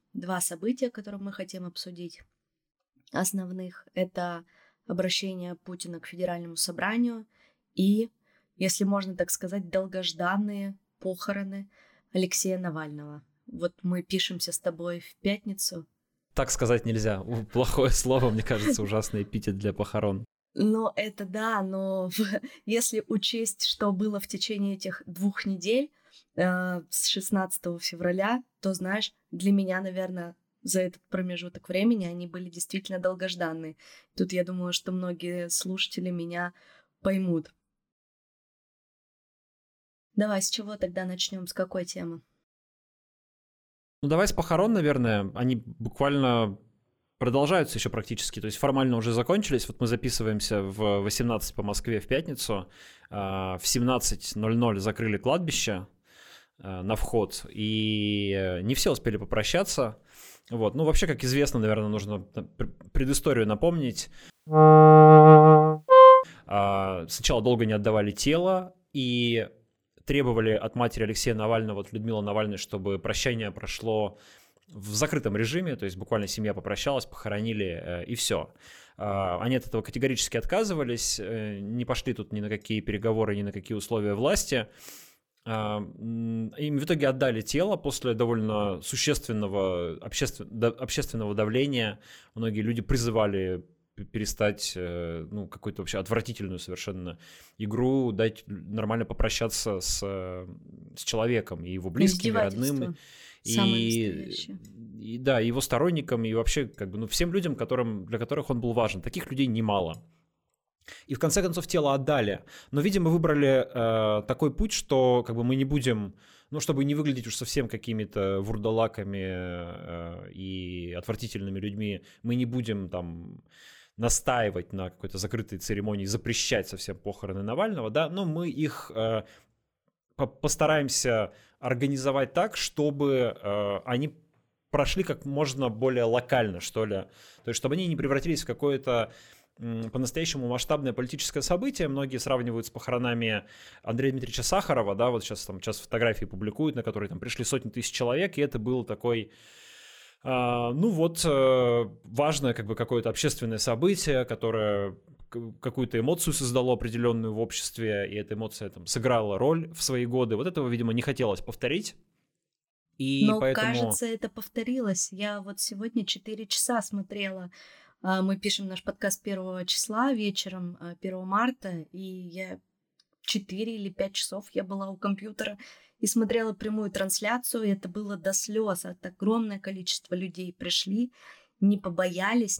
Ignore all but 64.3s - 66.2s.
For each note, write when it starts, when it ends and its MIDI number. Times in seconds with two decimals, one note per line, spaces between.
64.49 65.73 51
65.91 66.14 72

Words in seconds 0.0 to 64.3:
два события, которые мы хотим обсудить. Основных— это обращение Путина к Федеральному собранию и, если можно так сказать, долгожданные похороны Алексея Навального. Вот мы пишемся с тобой в пятницу. Так сказать нельзя. Плохое слово, мне кажется, ужасный эпитет для похорон. Ну, это да, но если учесть, что было в течение этих двух недель, э, с 16 февраля, то, знаешь, для меня, наверное, за этот промежуток времени они были действительно долгожданные. Тут я думаю, что многие слушатели меня поймут. Давай, с чего тогда начнем? С какой темы? Ну, давай с похорон, наверное. Они буквально продолжаются еще практически, то есть формально уже закончились. Вот мы записываемся в 18 по Москве в пятницу. А, в 17.00 закрыли кладбище а, на вход, и не все успели попрощаться. Вот. Ну, вообще, как известно, наверное, нужно предысторию напомнить.